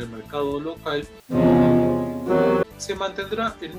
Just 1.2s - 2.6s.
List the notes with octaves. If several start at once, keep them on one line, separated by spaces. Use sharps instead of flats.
E2 C3 F3 G#3 C#4
E2 C3 D#3 F#3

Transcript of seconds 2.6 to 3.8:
se mantendrá en